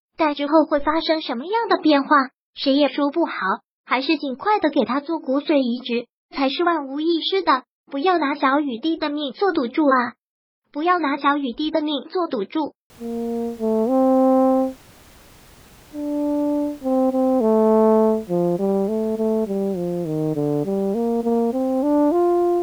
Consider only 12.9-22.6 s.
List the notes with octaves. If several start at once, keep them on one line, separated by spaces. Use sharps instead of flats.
A#3
A3
C4
D4
C4
C4
A3
F3
G3
A3
A3
G3
F3
D#3
D3
G3
A#3
A#3
C4
D4
F4